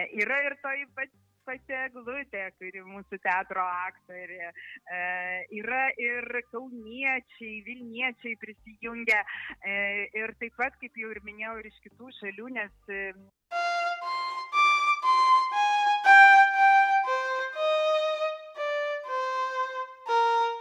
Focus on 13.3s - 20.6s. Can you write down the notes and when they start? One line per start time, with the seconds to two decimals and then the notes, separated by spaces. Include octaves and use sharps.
13.53 F5
14.03 C6
14.54 D6
15.04 C6
15.54 G#5
16.05 G5
16.56 G5
17.06 C5
17.55 D#5
18.56 D5
19.07 C5
20.08 A#4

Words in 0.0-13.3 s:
yra ir to ypač pati Glutė, kuri mūsų teatro aktorė. E, yra ir kauniečiai, Vilniečiai prisijungia. E, ir taip pat, kaip jau ir minėjau, ir iš kitų šalių, nes e,